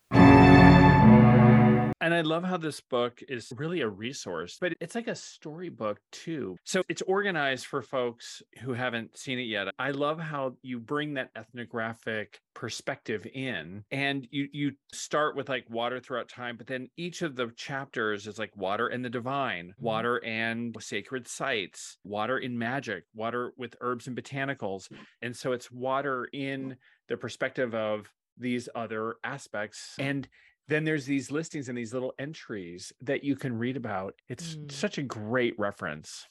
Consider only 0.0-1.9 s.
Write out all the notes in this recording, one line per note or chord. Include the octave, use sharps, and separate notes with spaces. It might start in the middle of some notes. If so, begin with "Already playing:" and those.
A#1 F#2 C#3 F#3 A5
D2 B2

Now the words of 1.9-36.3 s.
And I love how this book is really a resource, but it's like a storybook too. So it's organized for folks who haven't seen it yet. I love how you bring that ethnographic perspective in and you you start with like water throughout time, but then each of the chapters is like water and the divine, mm-hmm. water and sacred sites, water in magic, water with herbs and botanicals. And so it's water in the perspective of these other aspects. And then there's these listings and these little entries that you can read about. It's Mm. such a great reference.